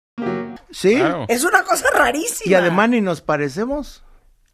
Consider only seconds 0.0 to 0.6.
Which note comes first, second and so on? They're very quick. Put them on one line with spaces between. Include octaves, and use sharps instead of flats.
A#3 G4 F#3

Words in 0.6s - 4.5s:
sí. Claro. Es una cosa rarísima. Y además ni nos parecemos.